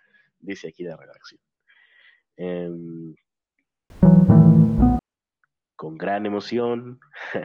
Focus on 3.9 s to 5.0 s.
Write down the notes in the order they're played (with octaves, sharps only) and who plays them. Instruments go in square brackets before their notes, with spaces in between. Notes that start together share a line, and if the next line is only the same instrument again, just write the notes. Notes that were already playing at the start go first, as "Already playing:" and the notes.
[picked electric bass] E3 F#3
A2 D#3 E3 A3
A#1 D#3 B3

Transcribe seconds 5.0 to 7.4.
con gran emoción.